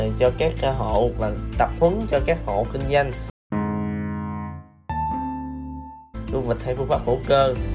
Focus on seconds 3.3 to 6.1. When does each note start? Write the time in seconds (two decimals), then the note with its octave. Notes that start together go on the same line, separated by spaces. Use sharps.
3.52 F2 G#2 D3
4.89 D#2 A5
5.09 D2 A3 C4